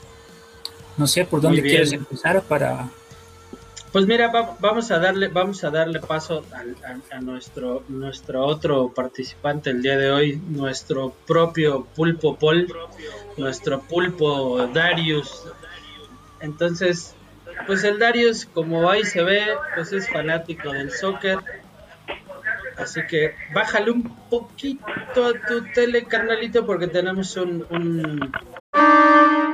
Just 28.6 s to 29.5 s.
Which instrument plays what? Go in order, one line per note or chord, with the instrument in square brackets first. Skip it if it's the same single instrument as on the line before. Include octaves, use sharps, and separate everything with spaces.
[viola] D4 D#4 [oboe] D5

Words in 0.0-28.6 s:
No sé por dónde quieres empezar para. Pues mira, vamos a darle, vamos a darle paso a, nuestro, nuestro otro participante el día de hoy, nuestro propio pulpo Paul, nuestro pulpo Darius. Entonces, pues el Darius, como ahí se ve, pues es fanático del soccer Así que bájale un poquito a tu tele, carnalito, porque tenemos un, un,